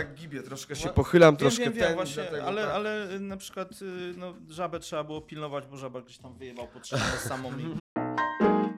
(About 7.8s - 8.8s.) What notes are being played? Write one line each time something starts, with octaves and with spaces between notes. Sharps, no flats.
B1
A#5 C6 G6 A#6
F#3 G#3 A#3 D#4 G#4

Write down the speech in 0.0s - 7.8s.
się tak gibię, troszkę się No, pochylam, Wiem, troszkę wiem, ten, właśnie, dlatego ale, tak. ale y, na przykład y, no, żabę trzeba było pilnować, bo żaba gdzieś tam wyjebał pod samą i